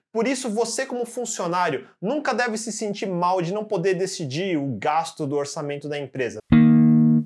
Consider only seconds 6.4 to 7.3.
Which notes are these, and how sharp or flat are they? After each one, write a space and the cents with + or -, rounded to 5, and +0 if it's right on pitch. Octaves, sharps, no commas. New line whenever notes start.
D#3 +0 A#3 +0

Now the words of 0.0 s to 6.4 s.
Por isso, você, como funcionário, nunca deve se sentir mal de não poder decidir o gasto do orçamento da empresa.